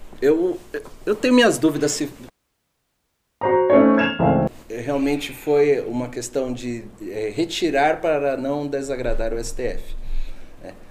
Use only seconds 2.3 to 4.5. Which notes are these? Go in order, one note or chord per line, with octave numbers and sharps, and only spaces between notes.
F#4 C5 A#5
A3 C#4 D#4 C5 C#5
F6 G#6 E7 F7
G#1 C#2 E3 A3 C4 F5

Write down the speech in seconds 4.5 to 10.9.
realmente foi uma questão de é, retirar para não desagradar o STF. né?